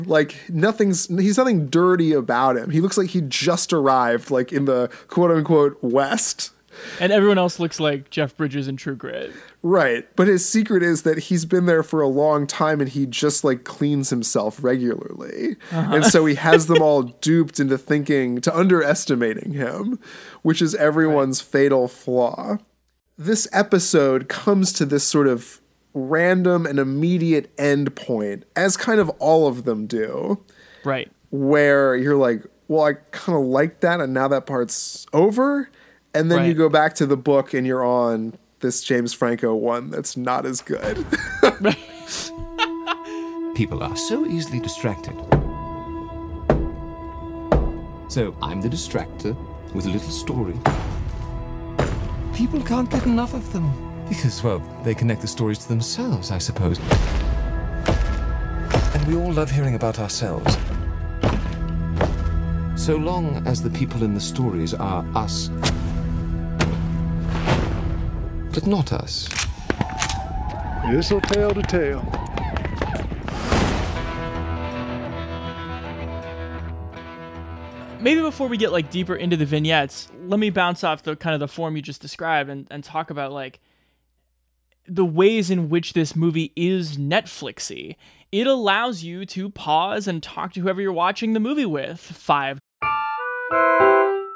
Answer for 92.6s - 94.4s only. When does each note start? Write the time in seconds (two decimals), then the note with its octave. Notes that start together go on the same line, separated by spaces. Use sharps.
92.82 A5 D6 F6 D7
93.19 B4
93.51 E4 B4 C5 E6
93.80 G4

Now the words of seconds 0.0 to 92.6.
Like nothing's he's nothing dirty about him. He looks like he just arrived like in the quote unquote west. and everyone else looks like Jeff Bridges in True Grit. Right. But his secret is that he's been there for a long time and he just like cleans himself regularly. And so he has them all duped into thinking, to underestimating him, which is everyone's fatal flaw. This episode comes to this sort of random and immediate end point, as kind of all of them do, Right. where you're like, well, I kind of like that, and now that part's over. And then you go back to the book and you're on this James Franco one that's not as good. People are so easily distracted. So I'm the distractor with a little story. People can't get enough of them. Because, well, they connect the stories to themselves, I suppose. And we all love hearing about ourselves. So long as the people in the stories are us. But not us. This'll tell the tale. Maybe before we get like deeper into the vignettes, let me bounce off the kind of the form you just described and, and talk about like the ways in which this movie is Netflixy. It allows you to pause and talk to whoever you're watching the movie with five